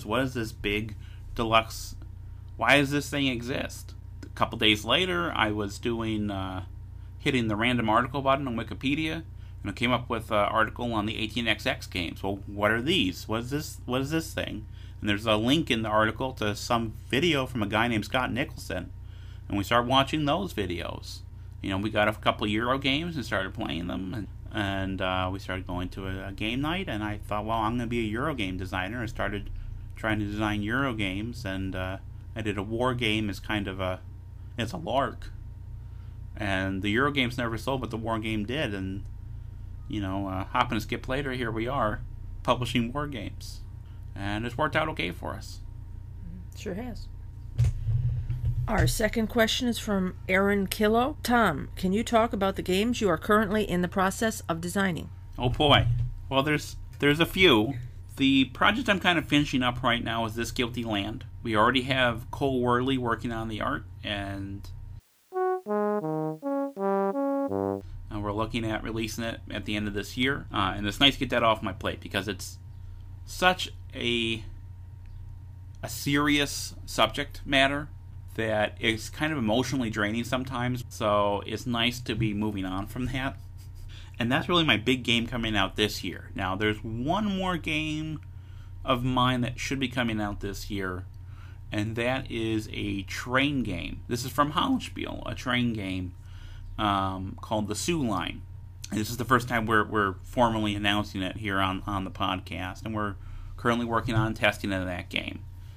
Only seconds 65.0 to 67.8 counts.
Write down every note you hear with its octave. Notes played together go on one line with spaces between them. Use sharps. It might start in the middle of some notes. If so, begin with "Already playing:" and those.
F#4
G#3
D#3
C#4
G3
C#4
G2